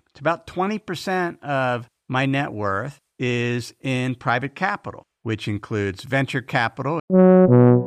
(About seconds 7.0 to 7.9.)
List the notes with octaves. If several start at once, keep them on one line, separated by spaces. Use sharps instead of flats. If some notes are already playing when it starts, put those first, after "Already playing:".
F#3
B2